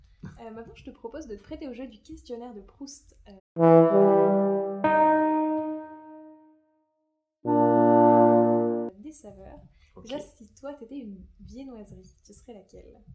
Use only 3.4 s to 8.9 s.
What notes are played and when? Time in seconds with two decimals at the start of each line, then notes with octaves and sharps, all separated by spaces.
3.59 E3
3.92 G3
4.84 D#4
7.46 A#2 D4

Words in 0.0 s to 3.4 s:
Euh, maintenant, je te propose de te prêter au jeu du questionnaire de Proust euh,